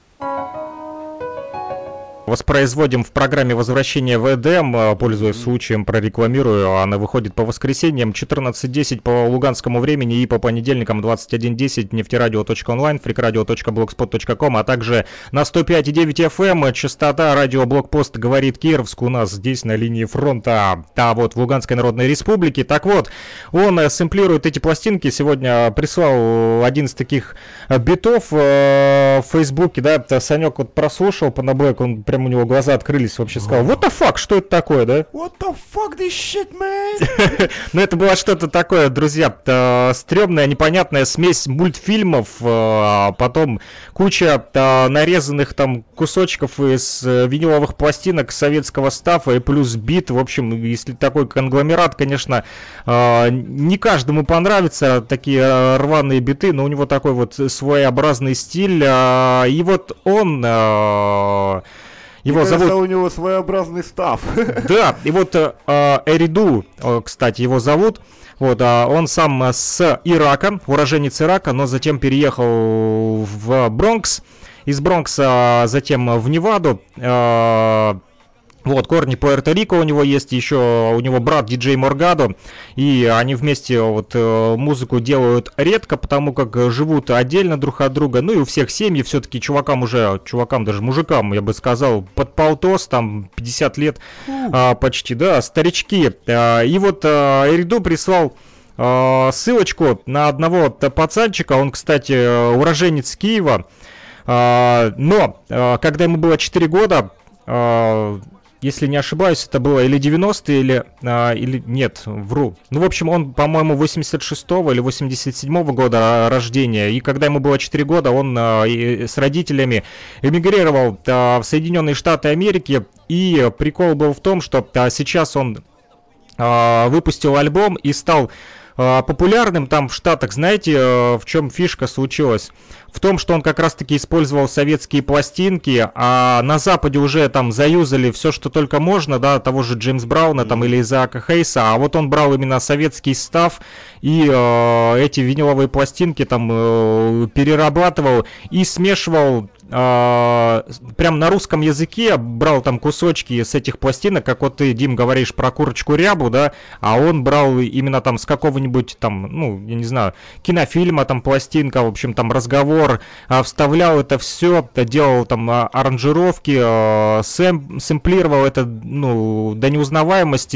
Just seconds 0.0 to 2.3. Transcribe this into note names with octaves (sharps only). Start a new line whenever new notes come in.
C#4 B5
F#5
D#4 D#5
B4
C#5
F#4 G#5
C#5
C#5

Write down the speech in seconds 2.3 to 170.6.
воспроизводим в программе возвращения в Эдем, э, пользуясь случаем, прорекламирую. Она выходит по воскресеньям 14.10 по луганскому времени и по понедельникам 21.10 нефтерадио.онлайн, фрикрадио.блогспот.ком, а также на 105.9 FM, частота радиоблокпост говорит Кировск у нас здесь на линии фронта, а вот в Луганской Народной Республике. Так вот, он э, сэмплирует эти пластинки, сегодня прислал один из таких э, битов э, в Фейсбуке, да, Санек вот прослушал по Блэк, он прям у него глаза открылись, вообще сказал, what the fuck, что это такое, да? What the fuck this shit, man? Ну, это было что-то такое, друзья, э, стрёмная, непонятная смесь мультфильмов, э, потом куча нарезанных там кусочков из виниловых пластинок советского стафа и плюс бит. В общем, если такой конгломерат, конечно, не каждому понравится такие э, рваные биты, но у него такой вот своеобразный стиль. э, И вот он... э, Его Мне зовут у него своеобразный став. да, и вот э, Эриду, кстати, его зовут. Вот, а он сам с Ирака, уроженец Ирака, но затем переехал в Бронкс. Из Бронкса затем в Неваду. Э, вот, корни Пуэрто-Рико у него есть, еще у него брат диджей Моргадо, и они вместе вот э, музыку делают редко, потому как э, живут отдельно друг от друга, ну и у всех семьи все-таки чувакам уже, чувакам даже мужикам, я бы сказал, под полтос, там 50 лет а, почти, да, старички. А, и вот а, Эриду прислал а, ссылочку на одного пацанчика, он, кстати, э, уроженец Киева, а, но а, когда ему было 4 года, если не ошибаюсь, это было или 90-е, или, а, или нет, вру. Ну, в общем, он, по-моему, 86-го или 87-го года а, рождения. И когда ему было 4 года, он а, и с родителями эмигрировал а, в Соединенные Штаты Америки. И прикол был в том, что а, сейчас он а, выпустил альбом и стал популярным там в Штатах. Знаете, э, в чем фишка случилась? В том, что он как раз-таки использовал советские пластинки, а на Западе уже там заюзали все, что только можно, да, того же Джеймс Брауна там или Изаака Хейса, а вот он брал именно советский став и э, эти виниловые пластинки там э, перерабатывал и смешивал а, прям на русском языке брал там кусочки с этих пластинок, как вот ты, Дим, говоришь про курочку рябу, да, а он брал именно там с какого-нибудь там, ну, я не знаю, кинофильма, там пластинка, в общем, там разговор, а, вставлял это все, делал там а, аранжировки, а, сэм- сэмплировал это, ну, до неузнаваемости.